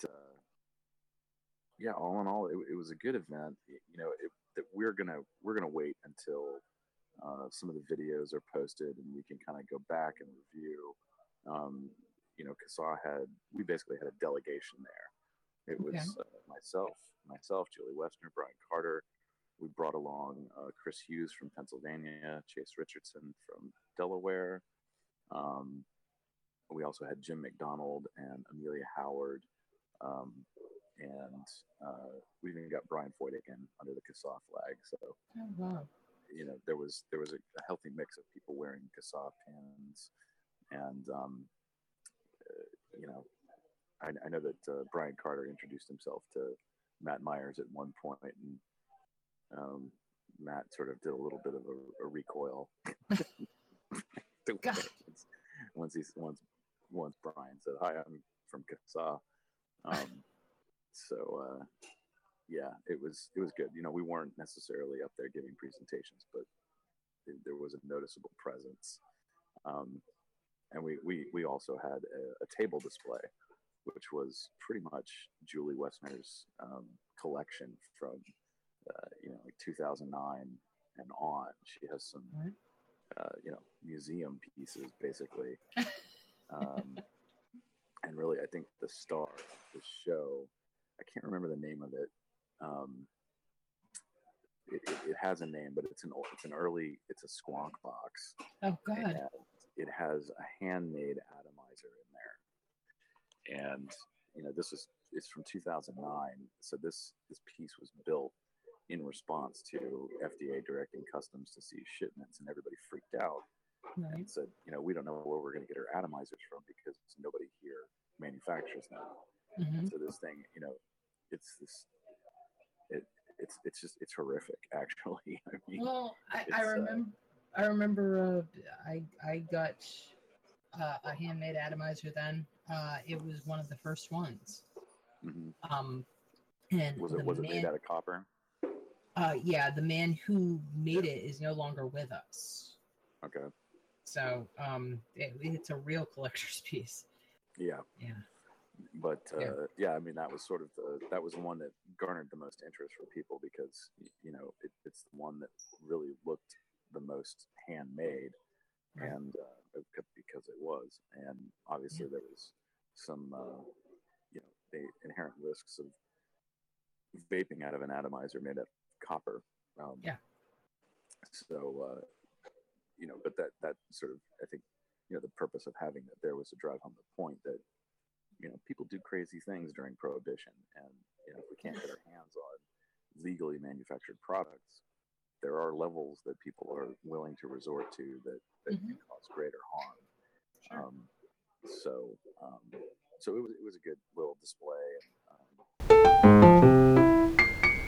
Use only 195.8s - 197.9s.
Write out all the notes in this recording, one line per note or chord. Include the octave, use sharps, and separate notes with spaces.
A4
G5
G#2
F3
C3
E4
C7
C#7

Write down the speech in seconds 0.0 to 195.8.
uh, yeah, all in all, it, it, was a good event. You know, it, that we're gonna we're gonna wait until uh, some of the videos are posted and we can kind of go back and review um, you know, CASAA had, we basically had a delegation there. It was okay. uh, myself, myself, Julie Woessner, Brian Carter. We brought along uh, Chris Hughes from Pennsylvania, Chase Richardson from Delaware. Um, we also had Jim McDonald and Amelia Howard. Um, and uh, we even got Brian Foytigan under the CASAA flag. So, oh, wow. you know, there was there was a, a healthy mix of people wearing CASAA pins, and um, uh, you know, I, I know that uh, Brian Carter introduced himself to Matt Myers at one point, and um, Matt sort of did a little bit of a, a recoil. once he once once Brian said, "Hi, I'm from CASAA." Um, so uh, yeah, it was it was good. You know, we weren't necessarily up there giving presentations, but there was a noticeable presence. Um, and we we we also had a, a table display, which was pretty much Julie Woessner's um, collection from uh, you know like 2009 and on. She has some uh, you know museum pieces basically. Um, and really, I think the star of the show, I can't remember the name of it. Um, it, it, it, has a name, but it's an it's an early it's a squonk box. Oh God! it has a handmade atomizer in there, and you know this is it's from 2009. So this this piece was built in response to FDA directing customs to seize shipments, and everybody freaked out right. and said, you know, we don't know where we're going to get our atomizers from because nobody here manufactures them. Mm-hmm. So this thing, you know, it's this, it, it's it's just it's horrific actually. I mean, well, I, I remember uh, I remember uh, I I got uh, a handmade atomizer then. Uh, it was one of the first ones. Mm-hmm. Um, and was it was man, it made out of copper? Uh, yeah, the man who made it is no longer with us. Okay. So um, it, it's a real collector's piece. Yeah. Yeah. But uh, yeah. yeah. I mean that was sort of the that was the one that garnered the most interest from people because you know it, it's the one that really looked the most handmade, right. and uh, because it was, and obviously yeah. there was some uh, you know the inherent risks of vaping out of an atomizer made of copper. Um, yeah. So, uh, you know, but that that sort of I think you know the purpose of having that there was to drive home the point that you know people do crazy things during prohibition, and you know if we can't get our hands on legally manufactured products, there are levels that people are willing to resort to that that mm-hmm. can cause greater harm. Sure. Um, so, um, so it was it was a good little display. And,